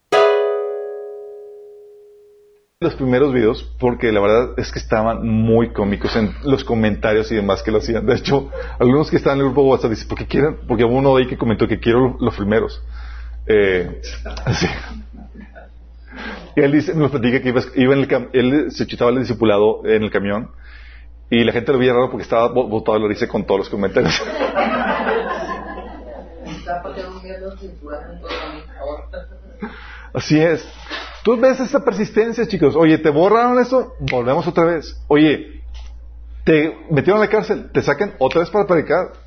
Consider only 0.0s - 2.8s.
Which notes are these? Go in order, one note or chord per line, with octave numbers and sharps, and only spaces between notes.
G#4 B4 C#5 D5 E5 F#5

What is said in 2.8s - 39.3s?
los primeros videos porque la verdad es que estaban muy cómicos en los comentarios y demás que lo hacían. De hecho, algunos que estaban en el grupo WhatsApp dicen, porque quieren, porque uno de ahí que comentó que quiero los primeros. Eh, Y él dice, nos platica que iba, en el él se chutaba el discipulado en el camión y la gente lo veía raro porque estaba botado lo dice con todos los comentarios. Así es. Tú ves esta persistencia, chicos. Oye, ¿te borraron eso? Volvemos otra vez. Oye, te metieron a la cárcel, te sacan otra vez para predicar.